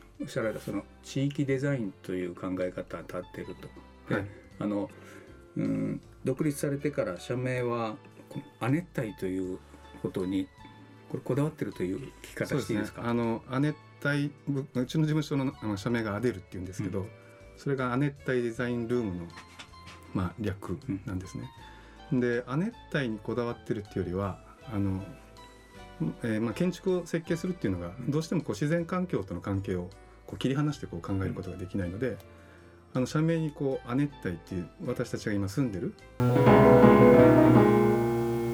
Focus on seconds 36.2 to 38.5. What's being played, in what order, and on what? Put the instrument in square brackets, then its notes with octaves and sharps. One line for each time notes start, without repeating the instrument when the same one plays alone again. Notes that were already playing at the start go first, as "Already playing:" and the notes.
Already playing: [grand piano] B2
[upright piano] B3
[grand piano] C#3
[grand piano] C2 C3 [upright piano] G#3
[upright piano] B3
[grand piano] A#2 [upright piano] G#3
[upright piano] B3
[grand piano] C3
[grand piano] B2 [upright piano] D#4
[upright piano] D#4
[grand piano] B2
[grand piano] A#2 [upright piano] G#3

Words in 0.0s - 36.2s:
おっしゃられたその地域デザインという考え方に立っていると。はい、あのうん独立されてから社名は亜熱帯ということにこれこだわってるという聞き方していいですか、ね、あの亜熱帯うちの事務所のあの社名がアデルっていうんですけど、うん、それが亜熱帯デザインルームの、まあ、略なんですね。うん、で亜熱帯にこだわってるっていうよりはあの、えーまあ、建築を設計するっていうのがどうしてもこう自然環境との関係をこう切り離してこう考えることができないので、あの社名にこう亜熱帯っていう私たちが今住んでる